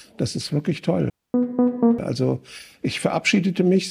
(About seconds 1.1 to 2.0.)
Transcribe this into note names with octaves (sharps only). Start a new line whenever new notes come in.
B3
B3
A#3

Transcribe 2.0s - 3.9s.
Also ich verabschiedete mich.